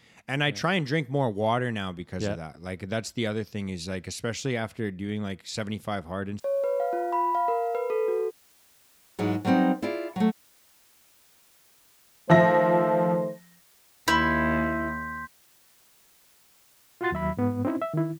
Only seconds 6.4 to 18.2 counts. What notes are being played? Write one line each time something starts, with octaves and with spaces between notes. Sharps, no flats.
C#5
B4
F5
F4
B5
F5
A#4
B4
A4
F#4
G#2 E3 F#3 G#3
F#3 G3 B3 C4 D#4
E4 F4 G#4 D5
F#3 A3
D#3 F3 A3 C5 E5 A#6
D#2 E4 C6 G6 B6
F4 F#4 F#5 C6 A6
D#2 F#3 E5 B5
G#2 B3
C4 C#4 D#4 E4 C5
E5
D#3 E4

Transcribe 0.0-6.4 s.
and I try and drink more water now because Yeah. of that. Like that's the other thing is like, especially after doing like seventy five hard and